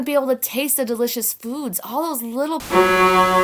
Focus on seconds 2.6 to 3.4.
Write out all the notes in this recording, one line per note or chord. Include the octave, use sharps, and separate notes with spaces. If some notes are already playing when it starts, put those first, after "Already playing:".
F#3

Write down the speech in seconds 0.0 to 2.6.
be able to taste the delicious foods, all those little